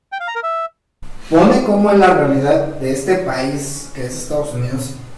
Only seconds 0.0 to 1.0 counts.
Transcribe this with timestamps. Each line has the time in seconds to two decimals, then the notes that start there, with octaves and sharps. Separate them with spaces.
0.12 G5
0.20 F5
0.28 A#5
0.35 A#4
0.43 E5